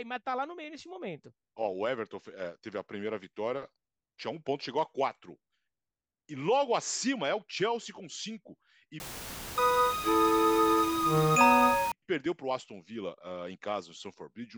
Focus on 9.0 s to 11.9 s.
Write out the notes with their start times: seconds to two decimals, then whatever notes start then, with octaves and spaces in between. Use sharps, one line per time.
9.58 B4 D#6
10.04 E4 A4
11.05 D#3
11.36 B3 C#5 A#5 D#7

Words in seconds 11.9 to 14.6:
perdeu para o Aston Villa uh, em casa, no Stamford Bridge,